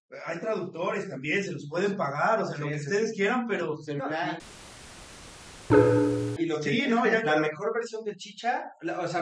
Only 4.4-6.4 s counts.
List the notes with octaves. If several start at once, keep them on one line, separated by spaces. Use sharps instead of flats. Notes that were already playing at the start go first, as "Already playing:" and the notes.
A#2 D4 G#4 B4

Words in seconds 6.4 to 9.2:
y, y lo que Sí, no, ya- la mejor versión del Chicha, la- o sea,